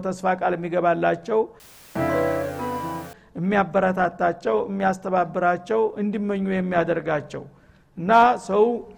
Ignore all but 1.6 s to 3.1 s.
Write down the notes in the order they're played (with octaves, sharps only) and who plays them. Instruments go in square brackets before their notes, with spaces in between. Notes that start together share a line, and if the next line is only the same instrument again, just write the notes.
[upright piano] F2 C#3 D4 [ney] E4
[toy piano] B4 C6 [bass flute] C#5
[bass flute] B3 [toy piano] A#4 [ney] B5
[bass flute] E3